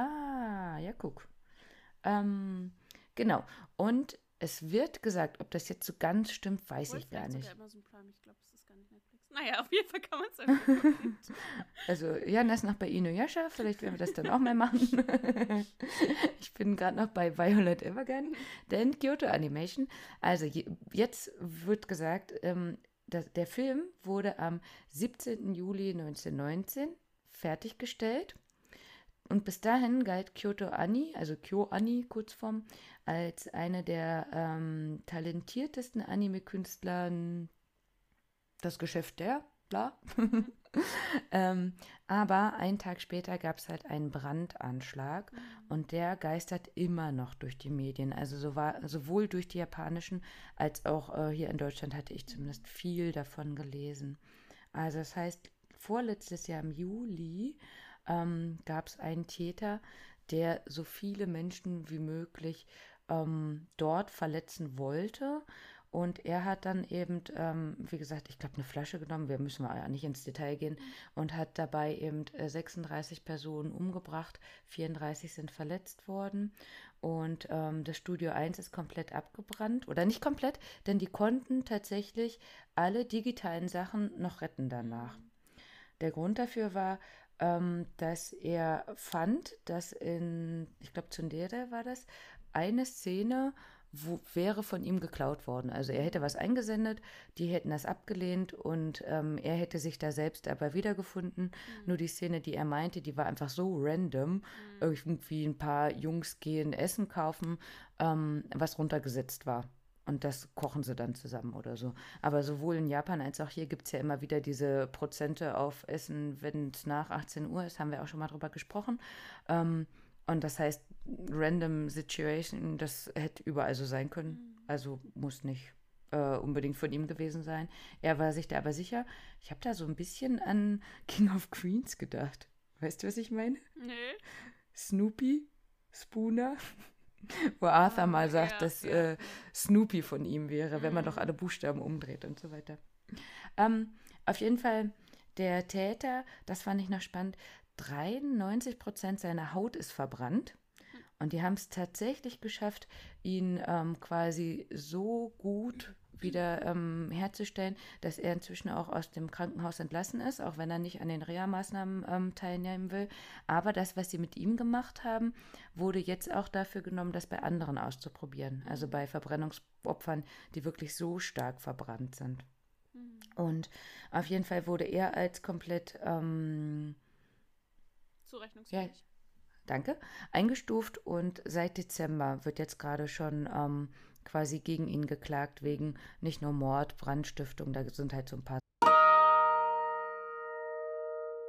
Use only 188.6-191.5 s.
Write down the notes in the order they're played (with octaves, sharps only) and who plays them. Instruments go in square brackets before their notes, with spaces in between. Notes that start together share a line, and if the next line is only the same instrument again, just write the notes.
[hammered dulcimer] A#4 D#5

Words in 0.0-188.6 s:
Ah, ja, guck. Ähm, genau. Und es wird gesagt, ob das jetzt so ganz stimmt, weiß ich gar nicht. Amazon Prime, ich glaube, es ist gar nicht Netflix. Naja, auf jeden Fall kann man es irgendwie gucken. Also, Jan ist noch bei Inuyasha, vielleicht werden wir das dann auch mal machen. ich bin gerade noch bei Violet Evergarden, denn Kyoto Animation. Also, je, jetzt wird gesagt, ähm, dass der Film wurde am 17. Juli 1919 fertiggestellt. Und bis dahin galt Kyoto Ani, also Kyo Ani Kurzform, als eine der ähm, talentiertesten Anime-Künstler das Geschäft der, bla. ähm, aber einen Tag später gab es halt einen Brandanschlag und der geistert immer noch durch die Medien. Also so war, sowohl durch die japanischen als auch äh, hier in Deutschland hatte ich zumindest viel davon gelesen. Also das heißt, vorletztes Jahr im Juli ähm, gab es einen Täter, der so viele Menschen wie möglich ähm, dort verletzen wollte. Und er hat dann eben, ähm, wie gesagt, ich glaube, eine Flasche genommen, wir müssen ja nicht ins Detail gehen, und hat dabei eben äh, 36 Personen umgebracht, 34 sind verletzt worden. Und ähm, das Studio 1 ist komplett abgebrannt. Oder nicht komplett, denn die konnten tatsächlich alle digitalen Sachen noch retten danach. Der Grund dafür war, ähm, dass er fand, dass in, ich glaube, Tsundere war das, eine Szene wo, wäre von ihm geklaut worden. Also er hätte was eingesendet, die hätten das abgelehnt und ähm, er hätte sich da selbst aber wiedergefunden. Nur die Szene, die er meinte, die war einfach so random. Irgendwie ein paar Jungs gehen Essen kaufen, ähm, was runtergesetzt war. Und das kochen sie dann zusammen oder so. Aber sowohl in Japan als auch hier gibt es ja immer wieder diese Prozente auf Essen, wenn es nach 18 Uhr ist, haben wir auch schon mal drüber gesprochen. Ähm, und das heißt, random Situation, das hätte überall so sein können. Also muss nicht äh, unbedingt von ihm gewesen sein. Er war sich da aber sicher. Ich habe da so ein bisschen an King of Queens gedacht. Weißt du, was ich meine? Nee. Snoopy, Spooner, wo Arthur mal sagt, ja, dass ja. äh, Snoopy von ihm wäre, wenn man Mhm. doch alle Buchstaben umdreht und so weiter. Ähm, auf jeden Fall, der Täter, das fand ich noch spannend, 93 Prozent seiner Haut ist verbrannt. Und die haben es tatsächlich geschafft, ihn ähm, quasi so gut wieder ähm, herzustellen, dass er inzwischen auch aus dem Krankenhaus entlassen ist, auch wenn er nicht an den Reha-Maßnahmen ähm, teilnehmen will. Aber das, was sie mit ihm gemacht haben, wurde jetzt auch dafür genommen, das bei anderen auszuprobieren. Also bei Verbrennungsopfern, die wirklich so stark verbrannt sind. Und auf jeden Fall wurde er als komplett ähm, Zurechnungsfähig. Danke, eingestuft und seit Dezember wird jetzt gerade schon ähm, quasi gegen ihn geklagt wegen nicht nur Mord, Brandstiftung, da sind halt so ein paar